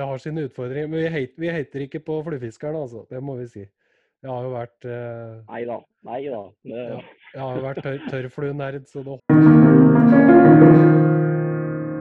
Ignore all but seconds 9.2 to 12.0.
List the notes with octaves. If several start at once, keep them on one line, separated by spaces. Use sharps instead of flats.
D#3
A#3
C3
C3
A#3
C#4
F4
D#3
F3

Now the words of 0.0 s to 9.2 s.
har sine utfordringer. Men vi, hate, vi hater ikke på fluefiskeren, altså. Det må vi si. Jeg har jo vært eh, Nei da. Nei da. Det, Ja. Jeg har jo vært tør, tørrfluenerd så det